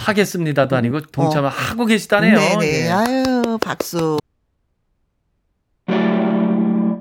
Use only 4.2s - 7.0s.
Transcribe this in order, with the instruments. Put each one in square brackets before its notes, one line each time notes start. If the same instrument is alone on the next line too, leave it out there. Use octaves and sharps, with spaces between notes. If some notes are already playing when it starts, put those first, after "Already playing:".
[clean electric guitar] F#3 G3 A3 E4 F#4 D5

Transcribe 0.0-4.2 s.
하겠습니다도 아니고 동참을 하고 계시다네요. 네네. 예. 아유, 박수.